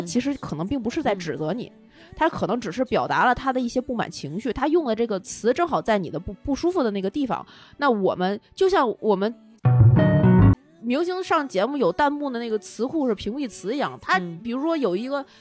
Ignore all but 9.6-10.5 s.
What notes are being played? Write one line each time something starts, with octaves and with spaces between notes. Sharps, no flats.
B2
A2
D#2 D3 F#3 D#5
B2 F#3
G#1 G#2 C#4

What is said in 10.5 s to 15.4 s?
明星上节目有弹幕的那个词库是屏蔽词一样，他嗯比如说有一个